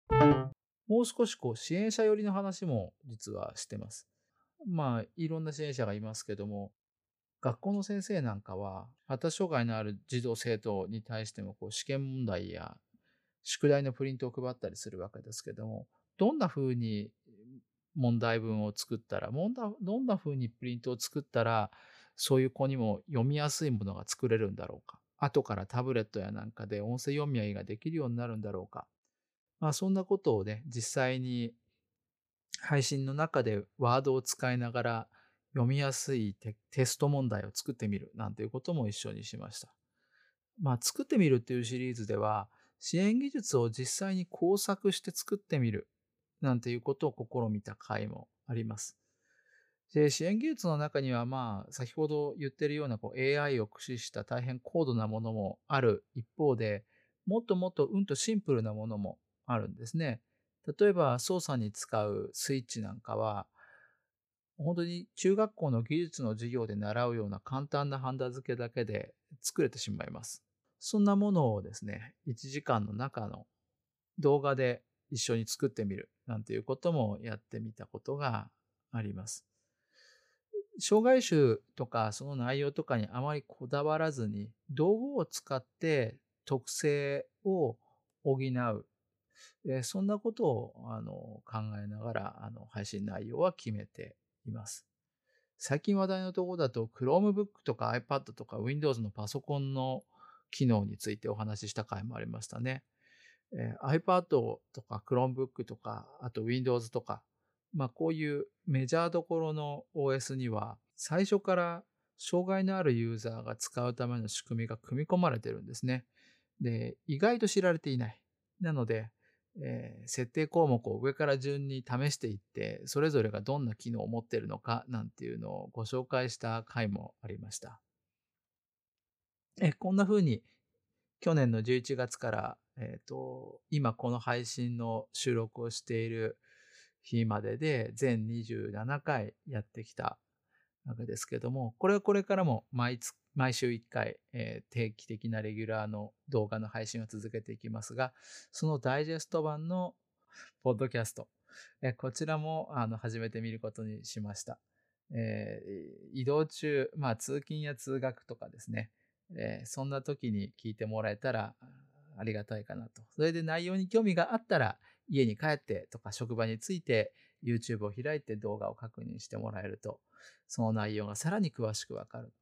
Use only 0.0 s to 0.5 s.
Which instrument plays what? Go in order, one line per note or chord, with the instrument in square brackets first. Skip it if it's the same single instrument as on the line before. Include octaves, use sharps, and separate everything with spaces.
[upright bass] C3 [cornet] A4
[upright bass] D3
C3